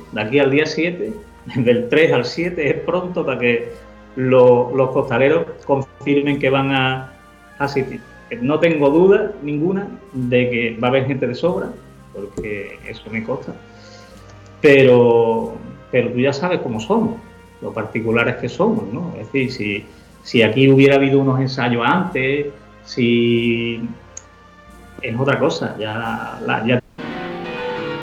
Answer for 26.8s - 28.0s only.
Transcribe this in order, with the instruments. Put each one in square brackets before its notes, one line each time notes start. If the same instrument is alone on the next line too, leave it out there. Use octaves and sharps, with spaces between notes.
[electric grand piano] D#3 A#3 D4 [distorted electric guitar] C4 F#4
[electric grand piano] F3 F#5 B6
[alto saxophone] G4
[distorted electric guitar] A#3 D#5 [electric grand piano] G4 A#4 A#5 [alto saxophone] B4
[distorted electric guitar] G#3 A#3 [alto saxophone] B4 [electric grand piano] A5 F#6
[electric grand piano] A2 D3 E3 [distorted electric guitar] A#4 A#5